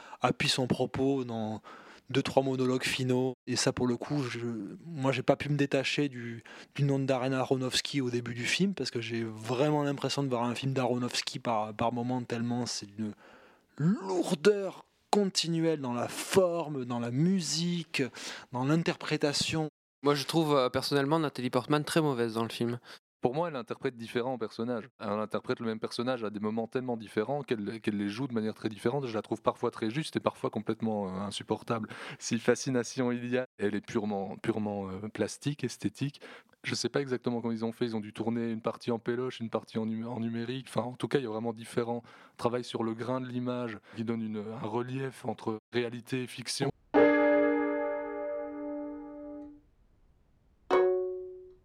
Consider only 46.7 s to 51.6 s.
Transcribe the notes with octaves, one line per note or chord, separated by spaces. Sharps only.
D4 G#4 A#4
F#4 C#5